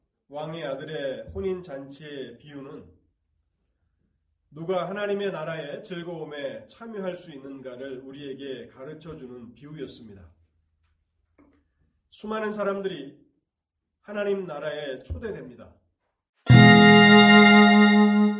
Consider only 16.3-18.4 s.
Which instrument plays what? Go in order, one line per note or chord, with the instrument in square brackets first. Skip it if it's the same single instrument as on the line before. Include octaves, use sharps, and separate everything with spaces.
[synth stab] B2 E3 [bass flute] G#3 [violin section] F5 A#6 C7